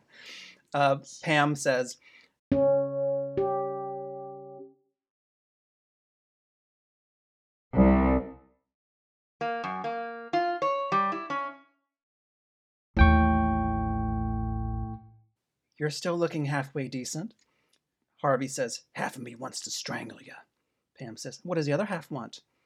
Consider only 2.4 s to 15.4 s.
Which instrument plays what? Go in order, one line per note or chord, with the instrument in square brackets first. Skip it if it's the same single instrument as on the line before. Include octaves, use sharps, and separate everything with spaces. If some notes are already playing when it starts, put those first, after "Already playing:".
[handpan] C#4
G4
[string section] C2
[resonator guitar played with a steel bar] A#3
F#2
A#3
F4
C#5
G3
E4
C#4
[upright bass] A1 D#2 [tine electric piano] A2 G5 C#6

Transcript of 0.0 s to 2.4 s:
uh, Pam says,